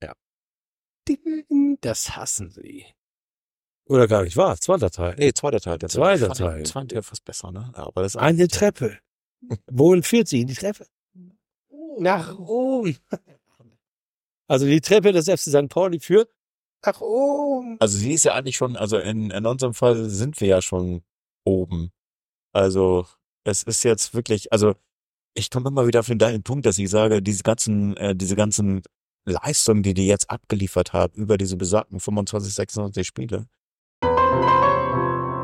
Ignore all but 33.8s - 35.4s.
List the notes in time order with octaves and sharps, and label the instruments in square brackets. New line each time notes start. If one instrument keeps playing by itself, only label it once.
[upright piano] E2 B4 B5
C5 C6
C3 F3
B5
C5 C6
E2 C#5 C#6
C3 F3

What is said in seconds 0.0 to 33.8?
Ja. Das hassen sie. Oder gar nicht wahr? Zweiter Teil. Nee, zweiter Teil. Der Zweiter Teil. Fand der fast besser, ne? Aber das Eine Treppe. Wohin führt sie? Die Treppe? Nach oben. Also die Treppe des FC St. Pauli führt nach oben. Also sie ist ja eigentlich schon, also in, in unserem Fall sind wir ja schon oben. Also es ist jetzt wirklich, also ich komme immer wieder auf den deinen Punkt, dass ich sage, diese ganzen, äh, diese ganzen Leistungen, die die jetzt abgeliefert haben über diese besagten 25, 26 Spiele,